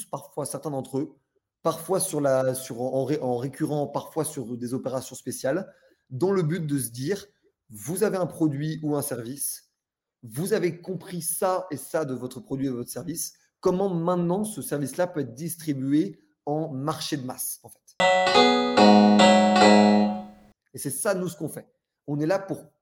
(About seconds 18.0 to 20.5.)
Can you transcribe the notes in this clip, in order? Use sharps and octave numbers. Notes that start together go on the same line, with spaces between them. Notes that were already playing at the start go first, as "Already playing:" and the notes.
Already playing: F#3 E5
F#4
B3 G#4
G#2 F#4
F#3 E4
F#4
G#2 E4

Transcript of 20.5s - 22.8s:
Et c'est ça, nous, ce qu'on fait on est là pour,